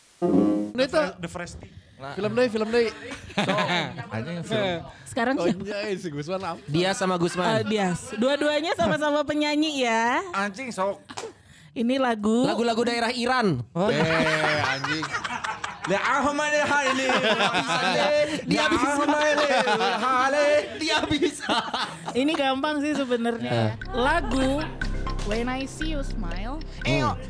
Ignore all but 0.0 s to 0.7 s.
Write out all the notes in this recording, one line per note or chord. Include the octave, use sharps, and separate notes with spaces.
F3
G#2
F#2
G#2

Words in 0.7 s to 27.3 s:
deui tuh. The flash disk. Film deui, film deui. Anjing film. Sekarang Oh siapa? iya, si Gusman apa? Dia sama Eh, Gusman. Dias. Dua-duanya sama-sama penyanyi ya. Anjing sok. Ini lagu. Lagu-lagu daerah Iran. Eh, anjing. Ya Ahmad ini. Dia bisa. Hale. Dia bisa. Ini gampang sih sebenarnya. Lagu When I See You Smile. Hmm.